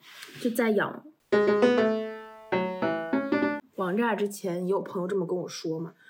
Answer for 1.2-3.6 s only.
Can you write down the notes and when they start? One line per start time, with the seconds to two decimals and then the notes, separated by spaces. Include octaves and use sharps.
1.32 G#3
1.47 G#3
1.62 B3
1.78 A3
2.52 F#3
2.82 E3
3.13 C#4
3.32 D4
3.42 D4